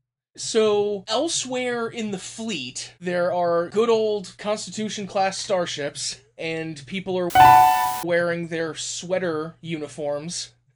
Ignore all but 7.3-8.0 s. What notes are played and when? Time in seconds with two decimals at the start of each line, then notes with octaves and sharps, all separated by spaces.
7.35 F#5
7.40 A5
7.45 B5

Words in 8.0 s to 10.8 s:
wearing their sweater uniforms.